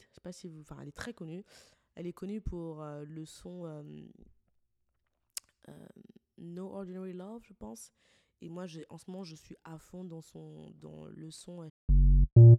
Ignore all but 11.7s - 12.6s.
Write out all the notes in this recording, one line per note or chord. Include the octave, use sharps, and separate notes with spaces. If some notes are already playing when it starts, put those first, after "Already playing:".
F#1
A#2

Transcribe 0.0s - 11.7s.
Je sais pas si vous, enfin, elle est très connue. Elle est connue pour euh, le son. Euh, euh No Ordinary Love, je pense. Et moi, en ce moment, je suis à fond dans, son, dans le son euh,